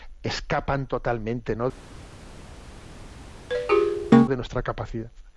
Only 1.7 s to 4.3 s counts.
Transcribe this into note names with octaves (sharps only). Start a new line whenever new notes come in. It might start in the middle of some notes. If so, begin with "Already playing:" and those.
B4 D5
F4 G4 G#4
C#3 G#3 A#3 G5 C#6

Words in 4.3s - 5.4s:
De nuestra capacidad.